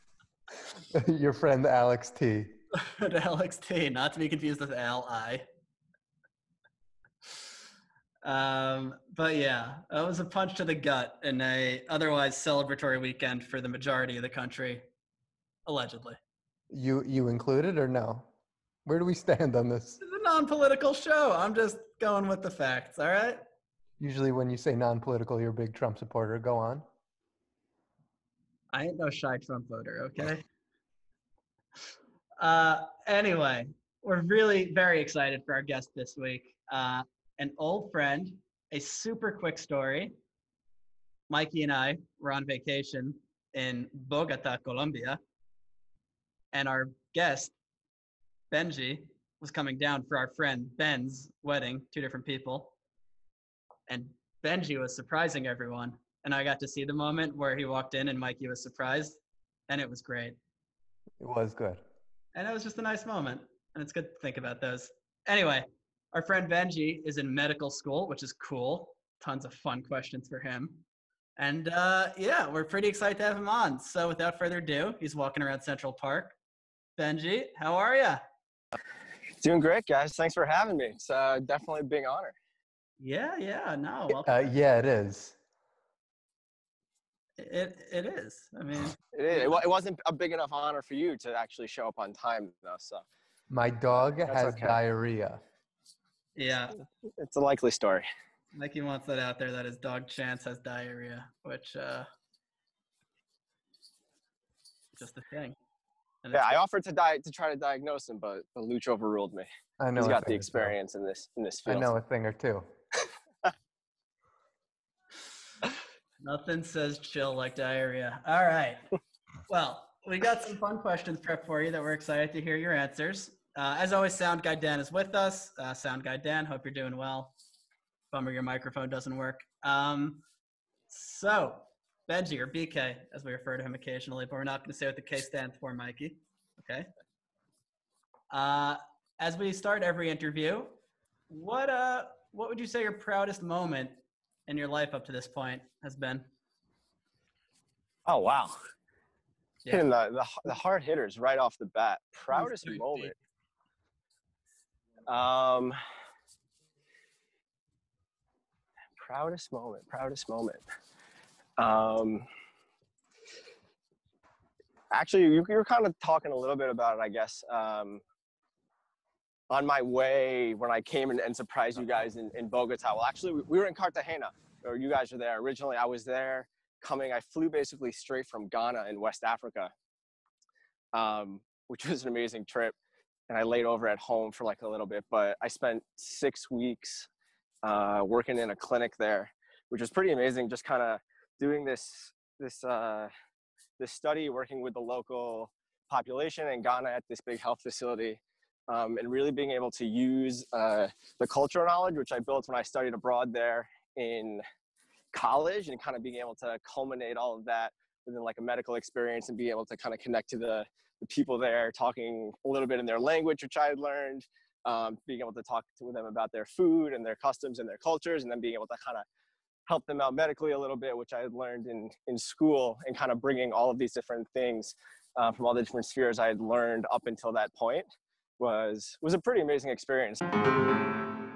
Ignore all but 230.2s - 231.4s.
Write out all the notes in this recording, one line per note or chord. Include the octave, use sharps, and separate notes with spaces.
F3
G#2
C3
C3
A2